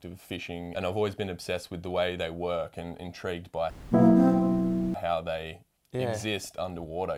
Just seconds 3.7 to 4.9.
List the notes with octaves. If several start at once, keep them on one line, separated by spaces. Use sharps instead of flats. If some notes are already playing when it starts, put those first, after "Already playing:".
B2 F#3 A#3 B3 E4
C4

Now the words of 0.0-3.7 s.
of fishing, and I've always been obsessed with the way they work and intrigued by